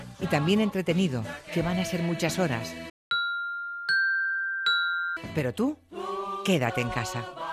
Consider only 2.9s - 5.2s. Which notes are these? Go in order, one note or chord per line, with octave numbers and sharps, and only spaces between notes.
F6
G6
F6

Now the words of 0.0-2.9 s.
y también entretenido, que van a ser muchas horas.